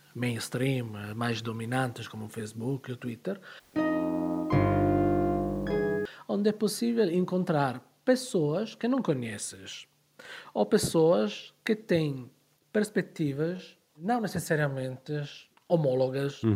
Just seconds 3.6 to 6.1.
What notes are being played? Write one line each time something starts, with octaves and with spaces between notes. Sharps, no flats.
F2 D#4 D#5
G1 F4 C6
E3 G#4 G#6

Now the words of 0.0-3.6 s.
mainstream, mais dominantes como o Facebook e o Twitter,